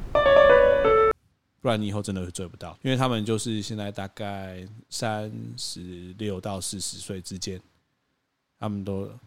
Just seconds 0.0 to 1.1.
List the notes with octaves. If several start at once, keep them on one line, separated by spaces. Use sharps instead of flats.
D5
C#5
D5
B4
A4